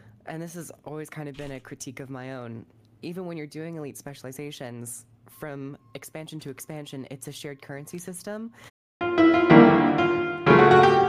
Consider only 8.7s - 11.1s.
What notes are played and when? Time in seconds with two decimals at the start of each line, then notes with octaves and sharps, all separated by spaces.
9.01 F4
9.18 E4
9.34 F4
9.50 D#2 D3 G3 A#3 D4 E4
9.98 F4
10.46 C#3 F#3 A3 F4
10.59 F#4
10.71 F#4
10.83 G4